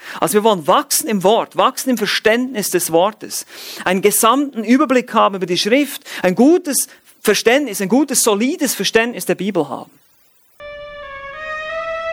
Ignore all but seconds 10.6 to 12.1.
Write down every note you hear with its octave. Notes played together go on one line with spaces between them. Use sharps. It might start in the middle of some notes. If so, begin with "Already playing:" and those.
Already playing: D5
C#5
D#5
E5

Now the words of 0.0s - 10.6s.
Also wir wollen wachsen im Wort, wachsen im Verständnis des Wortes, einen gesamten Überblick haben über die Schrift, ein gutes Verständnis, ein gutes, solides Verständnis der Bibel haben.